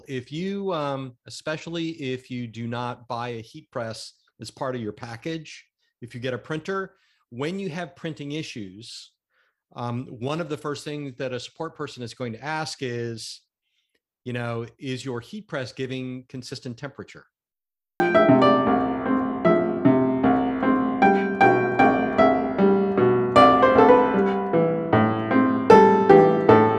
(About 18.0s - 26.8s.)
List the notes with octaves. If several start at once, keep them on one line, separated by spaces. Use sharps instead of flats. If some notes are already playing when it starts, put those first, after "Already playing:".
Already playing: F3 G5
E5
C3
D5
C2
C4
F3 E5
C3
C2
C4
G3 G5
B2 G5
C2 G5
C2 E5
G3
B2
C2 D5
C5
C2 A4
B4
G3
E3
A2
C4
G3 A4
E3 G4
A2 A4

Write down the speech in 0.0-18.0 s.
If you um especially if you do not buy a heat press as part of your package, if you get a printer, when you have printing issues, um, one of the first things that a support person is going to ask is, you know, is your heat press giving consistent temperature?